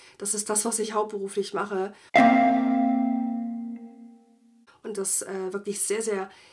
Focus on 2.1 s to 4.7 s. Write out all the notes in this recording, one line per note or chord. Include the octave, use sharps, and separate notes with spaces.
A#3 C4 E5 F5